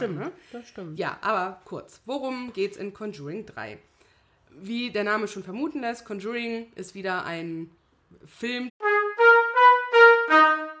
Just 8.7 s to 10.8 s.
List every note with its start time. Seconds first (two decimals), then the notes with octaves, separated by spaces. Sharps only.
8.83 G#4
9.19 A#4
9.56 B4
9.93 A#4
10.29 D#4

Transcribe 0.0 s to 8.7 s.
stimmt. Ne? Das stimmt. Ja, aber kurz. Worum geht's in Conjuring 3? Wie der Name schon vermuten lässt, Conjuring ist wieder ein Film